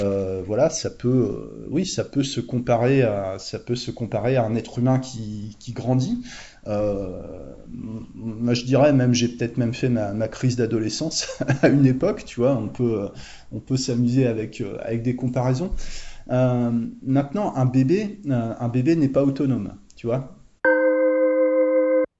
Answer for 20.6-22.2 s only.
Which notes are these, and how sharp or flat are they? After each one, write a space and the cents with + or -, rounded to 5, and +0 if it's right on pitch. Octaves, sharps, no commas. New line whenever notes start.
D#4 +0 C5 -20